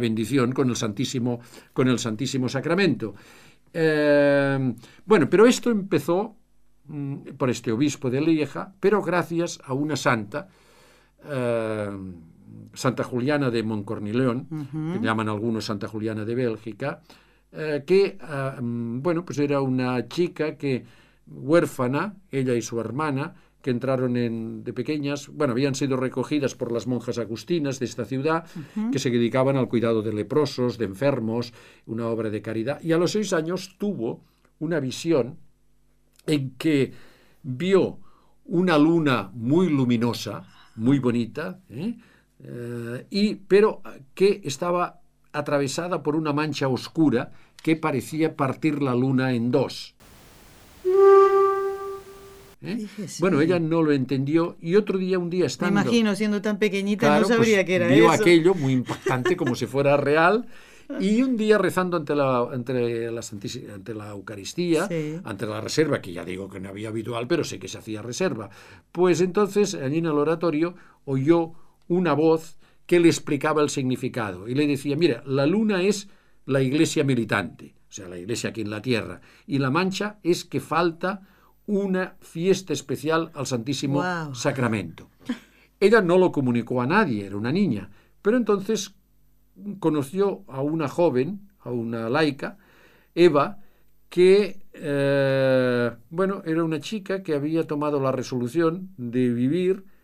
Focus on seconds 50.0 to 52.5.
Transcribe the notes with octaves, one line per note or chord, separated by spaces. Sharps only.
F#4
G4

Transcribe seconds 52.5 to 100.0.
¿eh? Bueno, ella no lo entendió y otro día, un día estando... Me imagino, siendo tan pequeñita, no sabría pues, qué era vio aquello muy impactante, como si fuera real, y un día rezando ante la, ante la, ante la Eucaristía, ante la reserva, que ya digo que no había habitual, pero sé que se hacía reserva, pues entonces allí en el oratorio oyó una voz que le explicaba el significado y le decía, mira, la luna es la iglesia militante, o sea, la iglesia aquí en la tierra, y la mancha es que falta una fiesta especial al Santísimo Sacramento. Ella no lo comunicó a nadie, era una niña, pero entonces conoció a una joven, a una laica, Eva, que, eh, bueno, era una chica que había tomado la resolución de vivir